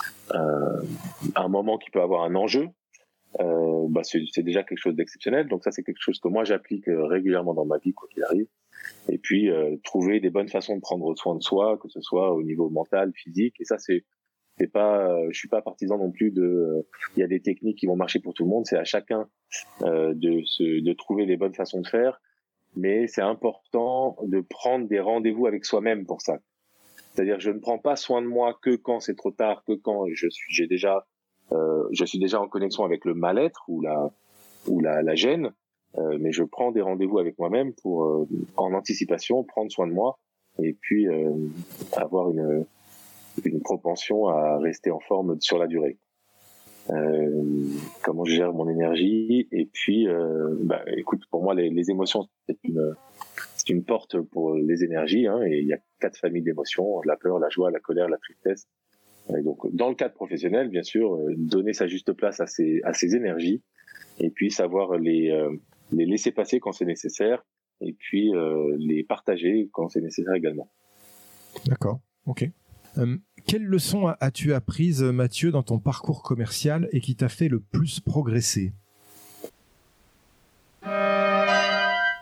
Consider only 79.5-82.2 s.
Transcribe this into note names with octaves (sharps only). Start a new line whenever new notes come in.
G3 D#5
F5 B5 G6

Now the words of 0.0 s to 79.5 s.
un moment qui peut avoir un enjeu, euh, bah c'est déjà quelque chose d'exceptionnel. Donc ça, c'est quelque chose que moi j'applique euh, régulièrement dans ma vie, quoi qu'il arrive. Et puis trouver des bonnes façons de prendre soin de soi, que ce soit au niveau mental, physique. Et ça, c'est c'est pas, je suis pas partisan non plus de. Il y a des techniques qui vont marcher pour tout le monde. C'est à chacun de se, de trouver les bonnes façons de faire. Mais c'est important de prendre des rendez-vous avec soi-même pour ça. C'est-à-dire je ne prends pas soin de moi que quand c'est trop tard, que quand je suis j'ai déjà euh, je suis déjà en connexion avec le mal-être ou la ou la, la gêne, euh, mais je prends des rendez-vous avec moi-même pour euh, en anticipation prendre soin de moi et puis euh, avoir une une propension à rester en forme sur la durée. Euh, comment je gère mon énergie et puis euh, bah, écoute pour moi les, les émotions c'est une c'est une porte pour les énergies hein, et il y a quatre familles d'émotions la peur la joie la colère la tristesse. Et donc dans le cadre professionnel bien sûr euh, donner sa juste place à ces à énergies et puis savoir les euh, les laisser passer quand c'est nécessaire et puis euh, les partager quand c'est nécessaire également. D'accord. Ok. Euh, quelle leçon as-tu apprise, Mathieu, dans ton parcours commercial et qui t'a fait le plus progresser?